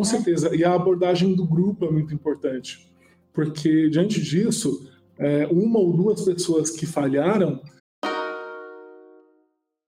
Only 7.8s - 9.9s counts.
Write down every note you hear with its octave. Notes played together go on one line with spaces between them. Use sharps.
D#4 F#4 A#4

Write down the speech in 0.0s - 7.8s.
certeza. E a abordagem do grupo é muito importante. Porque diante disso, é, uma ou duas pessoas que falharam,